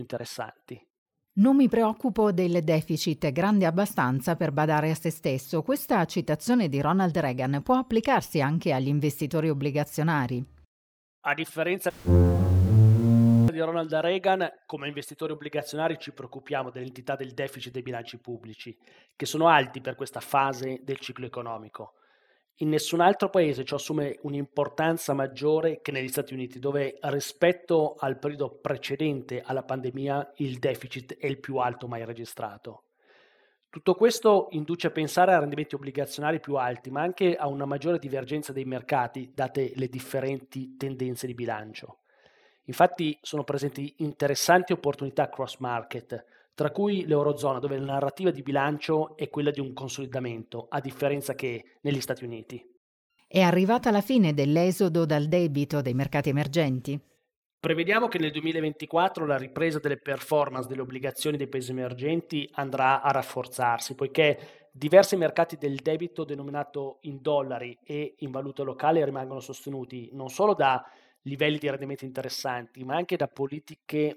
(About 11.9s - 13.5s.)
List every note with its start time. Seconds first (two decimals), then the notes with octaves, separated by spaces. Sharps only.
12.06 F2
12.36 F#2
12.66 A2
12.95 A#2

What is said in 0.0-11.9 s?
interessanti. Non mi preoccupo del deficit grande abbastanza per badare a se stesso. Questa citazione di Ronald Reagan può applicarsi anche agli investitori obbligazionari. A differenza